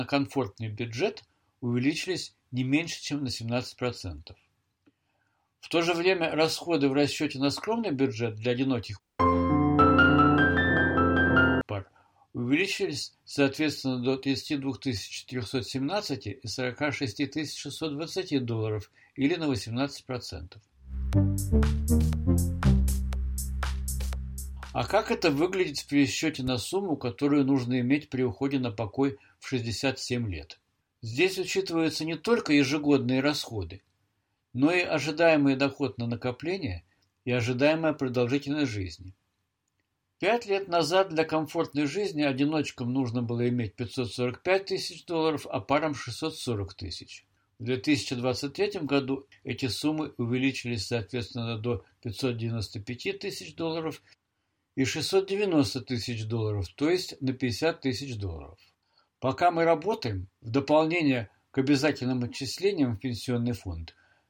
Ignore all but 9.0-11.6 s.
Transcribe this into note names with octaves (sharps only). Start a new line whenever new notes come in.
F2 C6
D3
F2 E6
F6
D3
E6
F2 G6
A6
C3 E3
G6
F2 E6
G6
C3 E3
F6